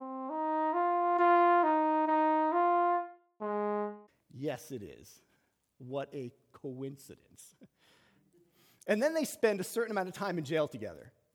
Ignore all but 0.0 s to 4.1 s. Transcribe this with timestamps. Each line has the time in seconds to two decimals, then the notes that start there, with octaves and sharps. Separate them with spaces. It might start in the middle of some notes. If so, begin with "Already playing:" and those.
Already playing: C4
0.30 D#4
0.73 F4
1.18 F4
1.63 D#4
2.07 D#4
2.53 F4
3.41 G#3